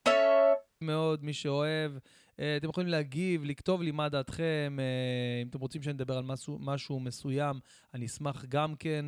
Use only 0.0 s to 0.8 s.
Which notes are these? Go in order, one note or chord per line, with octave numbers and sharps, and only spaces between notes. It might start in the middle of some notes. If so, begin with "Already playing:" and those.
C#4 A4 C#5 E5